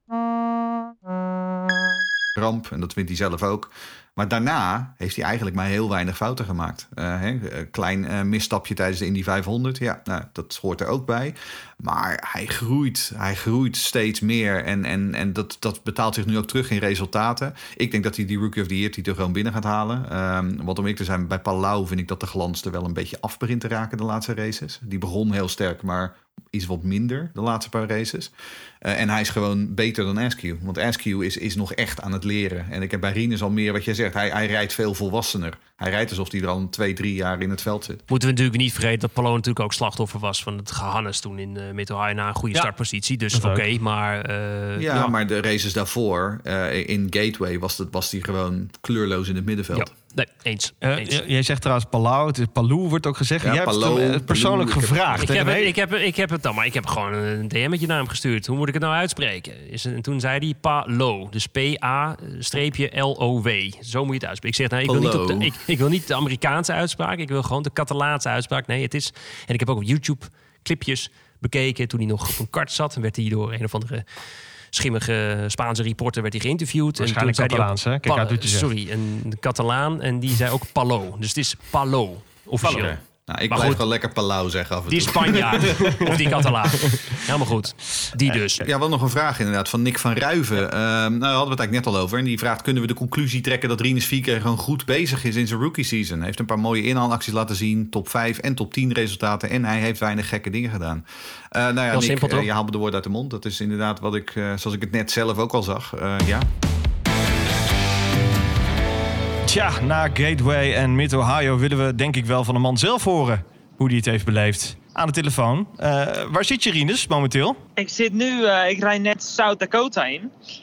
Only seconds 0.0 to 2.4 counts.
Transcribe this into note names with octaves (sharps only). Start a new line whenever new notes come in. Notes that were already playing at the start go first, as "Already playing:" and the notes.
A#3
F#3
G#6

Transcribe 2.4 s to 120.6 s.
ramp en dat vindt hij zelf ook. Maar daarna heeft hij eigenlijk maar heel weinig fouten gemaakt. Eh, hè, een klein eh, misstapje tijdens de Indy 500, ja, nou, dat hoort er ook bij. Maar hij groeit, hij groeit steeds meer en, en, en dat, dat betaalt zich nu ook terug in resultaten. Ik denk dat hij die Rookie of the Year titel gewoon binnen gaat halen. Ehm, want om ik te bij Palau vind ik dat de glans er wel een beetje af begint te raken de laatste races. Die begon heel sterk, maar iets wat minder de laatste paar races. Eh, en hij is gewoon beter dan Askew. Want Askew is, is nog echt aan het leren. En ik heb bij Rinus al meer wat jij zegt. Hij, hij rijdt veel volwassener. Hij rijdt alsof hij er al twee, drie jaar in het veld zit. Moeten we natuurlijk niet vergeten dat Palou natuurlijk ook slachtoffer was van het gehannes toen in uh, Mid-Ohio na een goede Ja, startpositie. Dus oké, maar... eh, Ja, maar de races daarvoor, eh, in Gateway, was, het, was hij gewoon kleurloos in het middenveld. ja, nee, eens. Eh, jij zegt trouwens Palau. Het is Palou wordt ook gezegd. Ja, jij hebt hem eh, persoonlijk Palou, ik heb- gevraagd. Ik heb, ik, heb, ik heb het dan, maar ik heb gewoon een DM'tje naar hem gestuurd. Hoe moet ik het nou uitspreken? Is, en toen zei hij Palo. Dus P-A-L-O-W. Zo moet je het uitspreken. Ik zeg, nou, ik wil, niet op de, Palo. ik, ik wil niet de Amerikaanse uitspraak. Ik wil gewoon de Catalaanse uitspraak. Nee, het is... En ik heb ook op YouTube clipjes bekeken. Toen hij nog op een kart zat. En werd hij door een of andere schimmige Spaanse reporter werd hij geïnterviewd. Waarschijnlijk en toen zei hij ook Catalaans, hè? Kijk uit. Sorry, een Catalaan. En die zei ook Palo. Dus het is Palo. Officieel. Oké. Nou, ik Maar blijf goed. wel lekker Palau zeggen af en Die toe. Spanjaard. of die Catalaan. Helemaal goed. Die dus. Ja, wel nog een vraag inderdaad van Nick van Ruiven. Ehm, nou, daar hadden we het eigenlijk net al over. En die vraagt, kunnen we de conclusie trekken dat Rinus Vieke gewoon goed bezig is in zijn rookie season? Hij heeft een paar mooie inhaalacties laten zien. Top 5 en top 10 resultaten. En hij heeft weinig gekke dingen gedaan. Eh, nou ja, Nick, simpel, eh, je haalt me de woorden uit de mond. Dat is inderdaad wat ik, eh, zoals ik het net zelf ook al zag. Eh, ja. Tja, na Gateway en Mid-Ohio willen we denk ik wel van de man zelf horen hoe hij het heeft beleefd. Aan de telefoon. Eh, waar zit je, Rinus, momenteel? Ik zit nu, eh, ik rijd net South Dakota in.